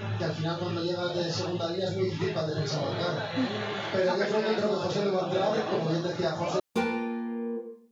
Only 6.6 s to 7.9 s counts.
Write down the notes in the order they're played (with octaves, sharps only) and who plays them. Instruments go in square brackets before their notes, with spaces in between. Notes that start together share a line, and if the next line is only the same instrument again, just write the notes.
[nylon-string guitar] A#3 F4 A#4 B4 G5 A5